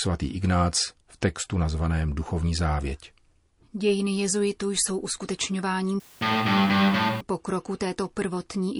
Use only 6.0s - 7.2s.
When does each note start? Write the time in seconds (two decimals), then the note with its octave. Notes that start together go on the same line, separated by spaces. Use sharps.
6.22 A2
6.46 G2
6.70 G2
6.94 A2